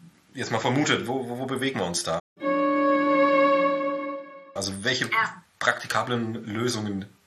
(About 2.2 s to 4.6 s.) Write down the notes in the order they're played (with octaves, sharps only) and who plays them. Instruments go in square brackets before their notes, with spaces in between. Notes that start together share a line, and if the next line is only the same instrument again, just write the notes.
[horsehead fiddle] D4 C#5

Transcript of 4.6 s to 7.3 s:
Also welche ja. praktikablen Lösungen